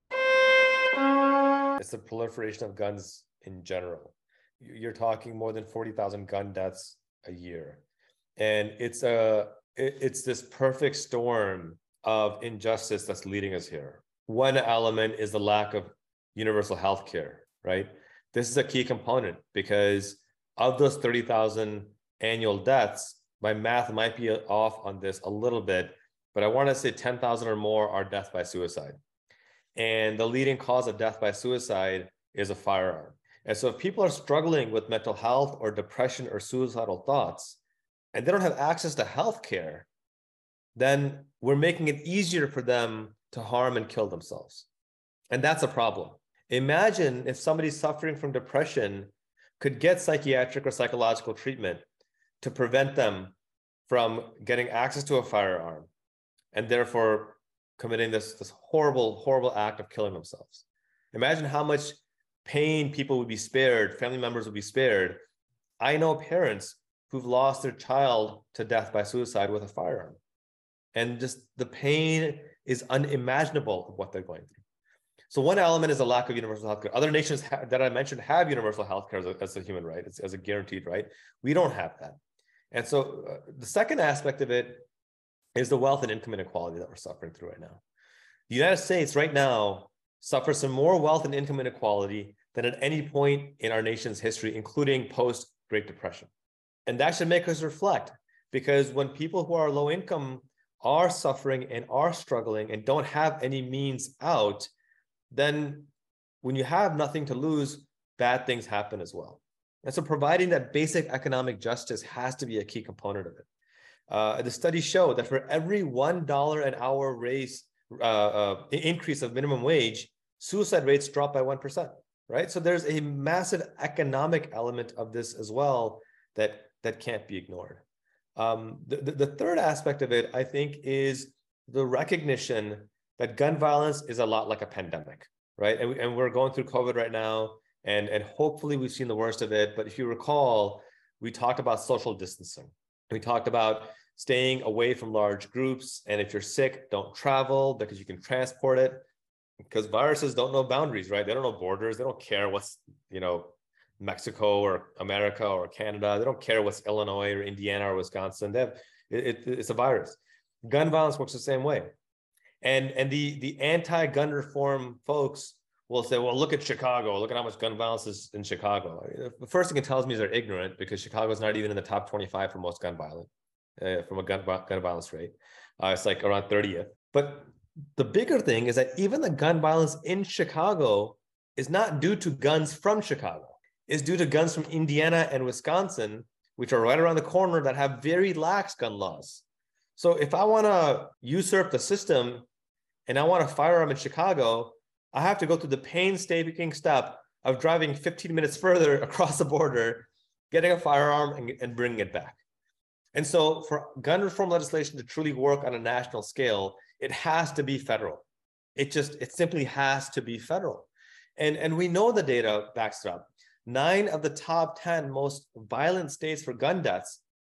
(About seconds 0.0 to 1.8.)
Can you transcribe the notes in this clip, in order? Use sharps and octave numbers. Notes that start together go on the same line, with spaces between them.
C5
C#4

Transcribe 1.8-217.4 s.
It's the proliferation of guns in general. You're talking more than 40,000 gun deaths a year. And it's a it's this perfect storm of injustice that's leading us here. One element is the lack of universal health care, right? This is a key component because of those 30,000 annual deaths, my math might be off on this a little bit, but I want to say 10,000 or more are death by suicide. And the leading cause of death by suicide is a firearm. And so if people are struggling with mental health or depression or suicidal thoughts, and they don't have access to health care, then we're making it easier for them to harm and kill themselves. And that's a problem. Imagine if somebody suffering from depression could get psychiatric or psychological treatment to prevent them from getting access to a firearm and therefore committing this, this horrible, horrible act of killing themselves. Imagine how much pain people would be spared, family members would be spared. I know parents who've lost their child to death by suicide with a firearm. And just the pain is unimaginable of what they're going through. So one element is a lack of universal health care. Other nations ha- that I mentioned have universal health care as a, as a human right, it's, as a guaranteed right. We don't have that. And so uh, the second aspect of it is the wealth and income inequality that we're suffering through right now. The United States right now suffers some more wealth and income inequality than at any point in our nation's history, including post Great Depression. And that should make us reflect because when people who are low income are suffering and are struggling and don't have any means out, then when you have nothing to lose, bad things happen as well. And so providing that basic economic justice has to be a key component of it. Uh, the studies show that for every one dollar an hour raise uh, uh, increase of minimum wage, suicide rates drop by one percent. Right, so there's a massive economic element of this as well that that can't be ignored. Um, the, the, third aspect of it, I think, is the recognition that gun violence is a lot like a pandemic, right? And, and we're going through COVID right now, and, and hopefully we've seen the worst of it. But if you recall, we talked about social distancing. We talked about staying away from large groups. And if you're sick, don't travel because you can transport it. Because viruses don't know boundaries, right? They don't know borders. They don't care what's, you know, Mexico or America or Canada. They don't care what's Illinois or Indiana or Wisconsin. They have, it, it, it's a virus. Gun violence works the same way. And, and the, the anti-gun reform folks will say, well, look at Chicago. Look at how much gun violence is in Chicago. The first thing it tells me is they're ignorant because Chicago is not even in the top 25 for most gun violence, uh, from a gun, gun violence rate. Uh, it's like around 30th. But the bigger thing is that even the gun violence in Chicago is not due to guns from Chicago. It's due to guns from Indiana and Wisconsin, which are right around the corner that have very lax gun laws. So if I want to usurp the system and I want a firearm in Chicago, I have to go through the painstaking step of driving 15 minutes further across the border, getting a firearm, and, and bringing it back. And so, for gun reform legislation to truly work on a national scale, it has to be federal. It just, it simply has to be federal. And, and we know the data backs it up. Nine of the top 10 most violent states for gun deaths